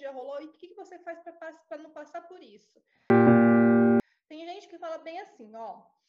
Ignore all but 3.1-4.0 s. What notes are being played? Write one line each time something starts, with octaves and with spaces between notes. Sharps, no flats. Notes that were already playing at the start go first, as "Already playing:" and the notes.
Already playing: A#2 G4
A#2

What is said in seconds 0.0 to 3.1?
já rolou e o que, que você faz para não passar por isso.